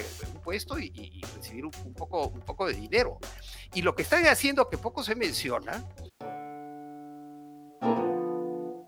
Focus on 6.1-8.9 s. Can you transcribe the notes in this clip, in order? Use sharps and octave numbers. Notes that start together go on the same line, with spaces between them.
D3
A#3 C4 D4 E4 G#4 A#4
D3 F3 B3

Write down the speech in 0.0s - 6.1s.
un puesto y, recibir un, poco, un poco de dinero. Y lo que están haciendo, que poco se menciona,